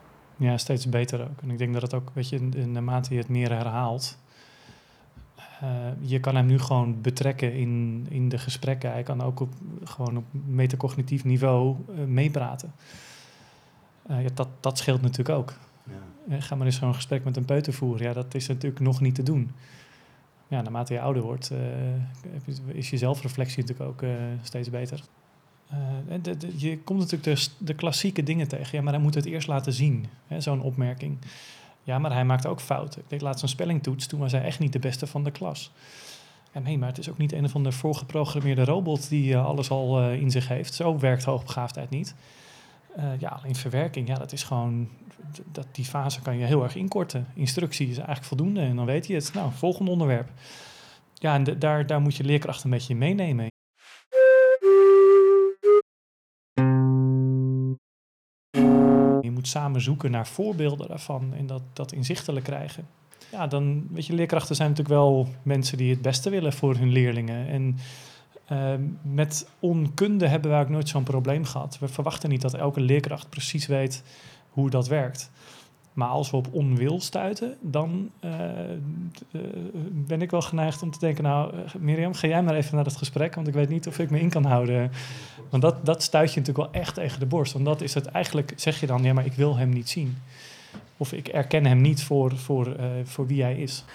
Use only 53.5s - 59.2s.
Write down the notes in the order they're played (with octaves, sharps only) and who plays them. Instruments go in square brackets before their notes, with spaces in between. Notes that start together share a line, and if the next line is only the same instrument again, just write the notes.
[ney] C5
G4
G#4
[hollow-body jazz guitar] C3
[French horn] C#3 [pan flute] B3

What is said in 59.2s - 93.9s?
Je moet samen zoeken naar voorbeelden daarvan en dat, dat inzichtelijk krijgen. Ja, dan, weet je, leerkrachten zijn natuurlijk wel mensen die het beste willen voor hun leerlingen. En uh, met onkunde hebben wij ook nooit zo'n probleem gehad. We verwachten niet dat elke leerkracht precies weet hoe dat werkt. Maar als we op onwil stuiten, dan uh, ben ik wel geneigd om te denken... nou, uh, Mirjam, ga jij maar even naar het gesprek... want ik weet niet of ik me in kan houden. Want dat, dat stuit je natuurlijk wel echt tegen de borst. Want dat is het eigenlijk, zeg je dan... ja, maar ik wil hem niet zien. Of ik erken hem niet voor, voor, voor wie hij is.